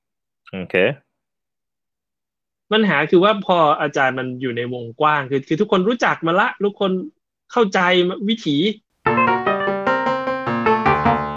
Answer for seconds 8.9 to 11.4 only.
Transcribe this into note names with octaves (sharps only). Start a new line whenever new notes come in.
A#2 A4
C5
F#4 A#4
G3 D#5
D5
G3
C4 A#4
C4
C4
A#2
A3 A4
D2 G4
D2 A#3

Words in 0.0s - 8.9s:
โอเคปัญหาคือว่าพออาจารย์มันอยู่ในวงกว้างคือคือทุกคนรู้จักมาละ ทุกคนเข้าใจวิถี